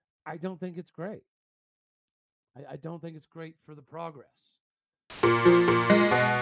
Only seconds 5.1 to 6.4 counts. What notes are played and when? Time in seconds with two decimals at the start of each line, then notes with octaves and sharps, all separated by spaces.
5.23 A#2
5.45 F3
5.68 A#2
5.90 G#3
6.11 B2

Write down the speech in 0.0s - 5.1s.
I don't think it's great. I, I don't think it's great for the progress